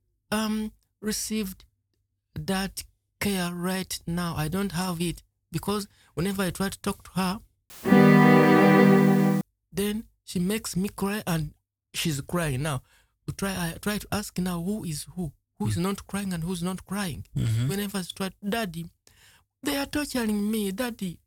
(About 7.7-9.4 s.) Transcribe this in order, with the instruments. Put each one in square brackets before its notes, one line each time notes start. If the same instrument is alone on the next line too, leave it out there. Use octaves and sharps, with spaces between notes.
[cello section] D#3 G3 B3 G4